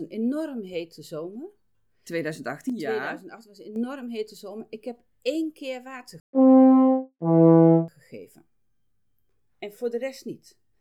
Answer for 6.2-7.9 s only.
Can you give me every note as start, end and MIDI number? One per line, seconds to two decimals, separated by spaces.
6.36 6.96 60
7.22 7.78 52